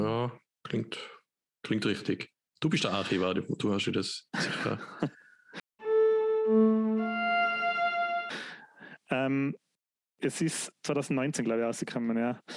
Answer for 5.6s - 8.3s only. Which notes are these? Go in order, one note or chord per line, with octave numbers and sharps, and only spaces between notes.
A4
A3
F5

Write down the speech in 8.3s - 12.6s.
Ähm, es ist 2019, glaube ich, rausgekommen, ja.